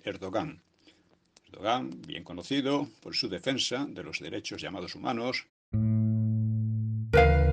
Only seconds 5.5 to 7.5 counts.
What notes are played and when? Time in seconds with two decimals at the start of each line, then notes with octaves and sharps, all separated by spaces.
5.74 A2
7.13 D2 C#3 E3 A#4 B4 F5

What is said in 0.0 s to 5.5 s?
Erdogan. Erdogan, bien conocido por su defensa de los derechos llamados humanos